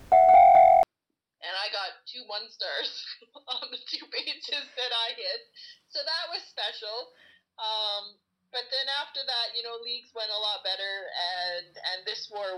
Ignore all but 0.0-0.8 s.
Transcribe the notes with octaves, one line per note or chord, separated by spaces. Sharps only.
E5 F#5
F#5
F5 G5
E5 F#5